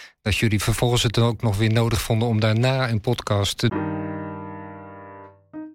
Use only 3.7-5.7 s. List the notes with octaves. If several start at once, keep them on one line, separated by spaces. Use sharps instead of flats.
G2 D#3 D#4
D#4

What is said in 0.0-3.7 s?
Dat jullie vervolgens het ook nog weer nodig vonden om daarna een podcast te